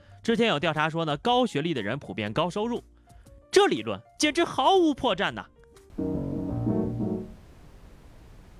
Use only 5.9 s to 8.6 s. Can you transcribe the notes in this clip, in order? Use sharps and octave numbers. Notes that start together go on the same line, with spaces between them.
F#2 D#3
F#1
F#2 D#3
A#1
G#2 D#3 F#3 A3
A#1
G#2 D#3 F#3 A3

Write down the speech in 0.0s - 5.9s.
之前有调查说呢，高学历的人普遍高收入，这理论简直毫无破绽呐。